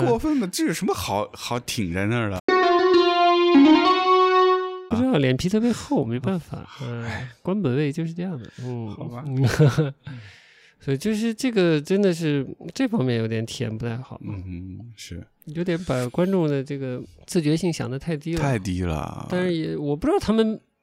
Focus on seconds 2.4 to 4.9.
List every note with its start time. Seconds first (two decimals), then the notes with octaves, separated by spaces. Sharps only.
2.48 F#4
2.63 F4
2.79 F#4
2.93 F4
3.54 C#4
3.65 D#4
3.75 F4
3.85 F#4